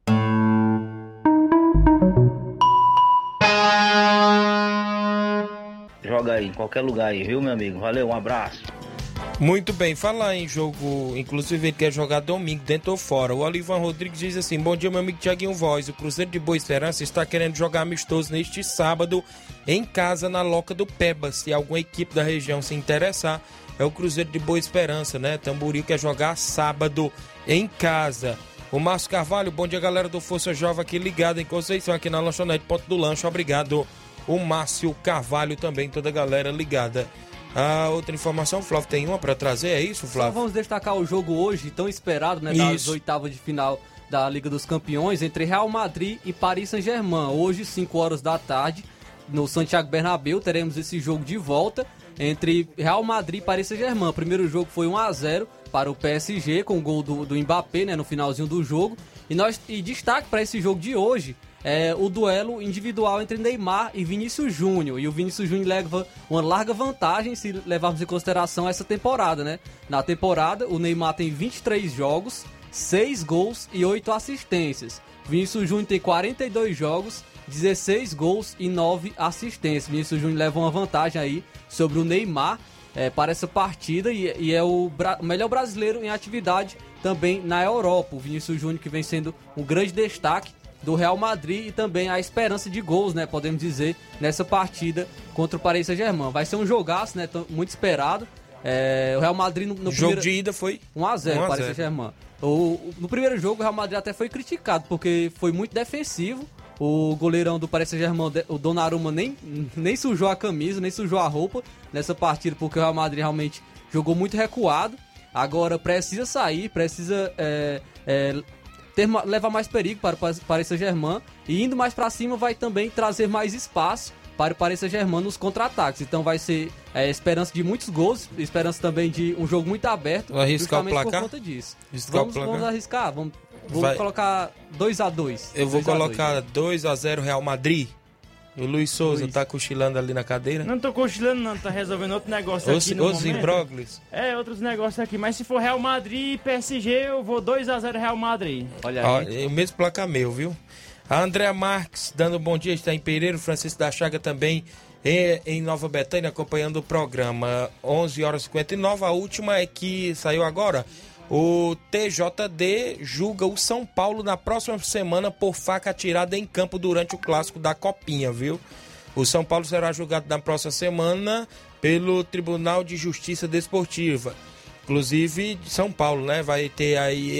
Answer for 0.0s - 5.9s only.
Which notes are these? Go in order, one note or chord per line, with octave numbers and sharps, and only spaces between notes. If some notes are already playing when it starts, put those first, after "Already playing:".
A2
D#4
E4
G#1
D#4
F#3
B2
B5
B5
G#3 G#5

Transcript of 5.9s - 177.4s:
joga aí, em qualquer lugar aí, viu, meu amigo? Valeu, um abraço. Muito bem, falar em jogo, inclusive ele quer jogar domingo, dentro ou fora. O Olivan Rodrigues diz assim: Bom dia, meu amigo Tiaguinho Voz. O Cruzeiro de Boa Esperança está querendo jogar amistoso neste sábado em casa na Loca do Peba. Se alguma equipe da região se interessar, é o Cruzeiro de Boa Esperança, né? Tamboril quer jogar sábado em casa. O Márcio Carvalho, bom dia, galera do Força Jovem aqui ligado em Conceição, aqui na lanchonete Ponto do Lanche. Obrigado. O Márcio Carvalho também, toda a galera ligada. A outra informação, Flávio, tem uma para trazer, é isso, Só Flávio? vamos destacar o jogo hoje, tão esperado, né? Das Isso. oitavas de final da Liga dos Campeões, entre Real Madrid e Paris Saint-Germain. Hoje, 5 horas da tarde, no Santiago Bernabéu, teremos esse jogo de volta entre Real Madrid e Paris Saint-Germain. O primeiro jogo foi 1 a 0 para o PSG, com o gol do, do Mbappé, né? No finalzinho do jogo. E, nós, e destaque para esse jogo de hoje é o duelo individual entre Neymar e Vinícius Júnior. E o Vinícius Júnior leva uma larga vantagem se levarmos em consideração essa temporada, né? Na temporada, o Neymar tem 23 jogos, 6 gols e 8 assistências. Vinícius Júnior tem 42 jogos, 16 gols e 9 assistências. Vinícius Júnior leva uma vantagem aí sobre o Neymar é, para essa partida e, e é o, o, melhor brasileiro em atividade também na Europa. O Vinícius Júnior que vem sendo um grande destaque do Real Madrid e também a esperança de gols, né, podemos dizer, nessa partida contra o Paris Saint-Germain. Vai ser um jogaço, né, muito esperado. É, o Real Madrid no, no jogo primeiro... de ida foi 1x0 para Paris Saint-Germain. No primeiro jogo o Real Madrid até foi criticado porque foi muito defensivo. O goleirão do Paris Saint-Germain, o Donnarumma, nem, nem sujou a camisa, nem sujou a roupa nessa partida, porque o Real Madrid realmente jogou muito recuado. Agora precisa sair, precisa é, é, ter, levar mais perigo para o Paris Saint-Germain e indo mais para cima vai também trazer mais espaço para o Paris Saint-Germain nos contra-ataques. Então vai ser é, esperança de muitos gols, esperança também de um jogo muito aberto, Vou arriscar o placar? por conta disso. Vamos, vamos, arriscar, vamos, vamos vai. colocar 2 a 2 Eu vou colocar 2 a 0 Real Madrid. O Luiz Souza Luiz. tá cochilando ali na cadeira? Não tô cochilando, não, tá resolvendo outro negócio os, aqui. Os imbróglios. É, outros negócios aqui. Mas se for Real Madrid e PSG, eu vou 2x0 Real Madrid. Olha aí. Ó, é o mesmo placar meu, viu? A Andréa Marques, dando um bom dia, está em Pereira. O Francisco da Chaga também em, em Nova Betânia, acompanhando o programa. 11 horas e 59. A última é que saiu agora. O TJD julga o São Paulo na próxima semana por faca atirada em campo durante o clássico da Copinha, viu? O São Paulo será julgado na próxima semana pelo Tribunal de Justiça Desportiva. Inclusive São Paulo, né? Vai ter aí.